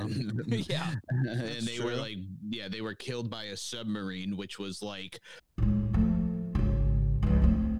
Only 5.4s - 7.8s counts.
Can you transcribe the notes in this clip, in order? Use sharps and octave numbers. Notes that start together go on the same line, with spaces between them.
A2 G#3
F3 A3
G#1 C#3
C#2 F3
A3 C4